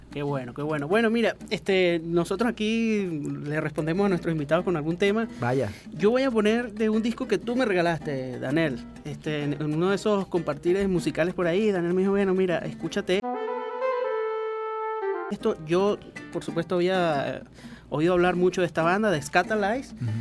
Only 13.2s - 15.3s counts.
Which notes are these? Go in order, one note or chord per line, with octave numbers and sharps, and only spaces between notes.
B3
A4
B4
A4
B4
C5
B4
A4
G4
F4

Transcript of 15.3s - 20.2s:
esto. Yo por supuesto, había oído hablar mucho de esta banda, de Scatalize,